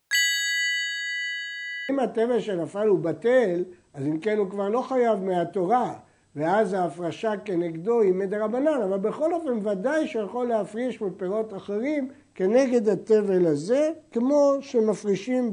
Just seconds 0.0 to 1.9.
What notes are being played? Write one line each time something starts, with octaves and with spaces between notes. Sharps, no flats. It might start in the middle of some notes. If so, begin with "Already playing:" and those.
G#6 B6 F#7